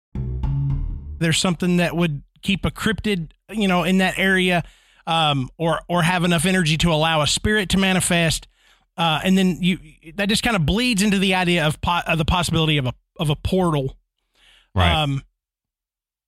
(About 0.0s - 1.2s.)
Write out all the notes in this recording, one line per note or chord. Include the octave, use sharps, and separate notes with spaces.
B1
C#3
D#1
D2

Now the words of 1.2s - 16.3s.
There's something that would keep a cryptid, you know, in that area, um, or or have enough energy to allow a spirit to manifest. Uh, and then you that just kind of bleeds into the idea of, po- of the possibility of a of a portal Right. Um,